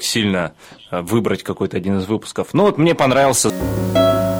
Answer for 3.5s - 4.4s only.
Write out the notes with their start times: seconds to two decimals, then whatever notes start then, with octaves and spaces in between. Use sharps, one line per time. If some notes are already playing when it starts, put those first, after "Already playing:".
Already playing: F#3 C#4 D#5
3.60 G#1
3.77 F#3
3.95 C#4 E5
4.13 F#3